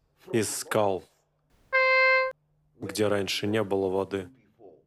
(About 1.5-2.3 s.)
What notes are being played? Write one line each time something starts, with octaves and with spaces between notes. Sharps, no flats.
C5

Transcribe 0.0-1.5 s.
из скал,